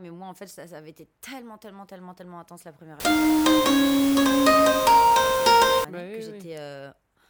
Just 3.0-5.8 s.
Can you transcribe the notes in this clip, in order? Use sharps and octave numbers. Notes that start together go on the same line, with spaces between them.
D#4 F5
C5
C#4 C#5
C#5
C5
D#5
C5
A#4
C5
A#4
C5